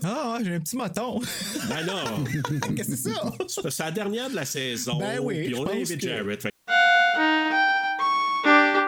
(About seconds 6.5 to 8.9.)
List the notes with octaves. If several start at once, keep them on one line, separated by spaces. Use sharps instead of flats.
F5 F#5
D#4
G5
C#6
D4 G4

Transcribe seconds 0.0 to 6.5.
Ah, j'ai un petit moton. Ben non, Qu'est-ce que c'est ça? c'est la dernière de la saison, Ben oui, puis on a invité que- Jared, fait